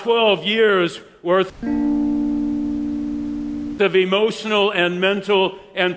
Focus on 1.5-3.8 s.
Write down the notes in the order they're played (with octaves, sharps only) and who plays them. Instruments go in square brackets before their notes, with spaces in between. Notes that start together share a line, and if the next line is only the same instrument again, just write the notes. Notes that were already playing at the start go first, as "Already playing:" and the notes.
[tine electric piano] A#3 D4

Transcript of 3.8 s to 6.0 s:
of emotional and mental and